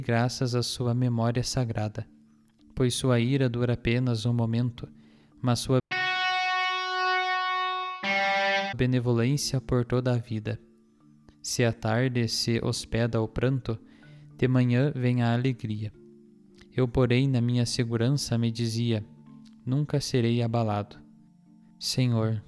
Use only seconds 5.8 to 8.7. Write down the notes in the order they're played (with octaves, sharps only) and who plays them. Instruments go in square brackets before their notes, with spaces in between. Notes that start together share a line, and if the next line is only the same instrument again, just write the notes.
[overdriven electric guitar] F#4
G3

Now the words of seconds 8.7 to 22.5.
benevolência por toda a vida. Se à tarde se hospeda o pranto, de manhã vem a alegria. Eu, porém, na minha segurança me dizia: nunca serei abalado. Senhor,